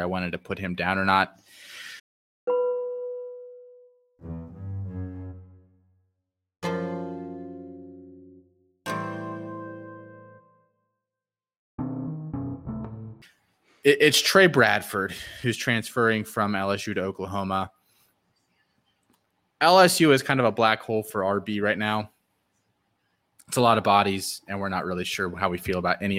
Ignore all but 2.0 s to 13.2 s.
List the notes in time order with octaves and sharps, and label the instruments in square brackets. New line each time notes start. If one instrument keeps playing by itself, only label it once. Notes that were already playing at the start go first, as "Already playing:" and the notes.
[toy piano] B4 B5
[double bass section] E2
G2
F#2
[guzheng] F#2 F3 F4 C5
[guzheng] A2 E3 G3 [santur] C5
[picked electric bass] B2 D#3 C4 D4
D#3
E1 F#2 B2 C#4
D1 C3 A3
A2